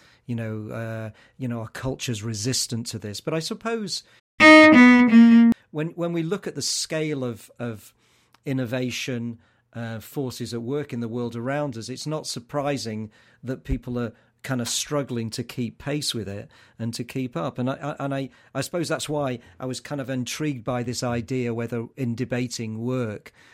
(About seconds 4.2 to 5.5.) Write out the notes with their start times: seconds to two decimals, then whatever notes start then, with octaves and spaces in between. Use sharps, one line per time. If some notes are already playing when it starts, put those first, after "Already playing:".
4.40 D#4
4.75 B3
5.10 A#3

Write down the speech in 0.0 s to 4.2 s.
You know, uh, you know, our culture's resistant to this. But I suppose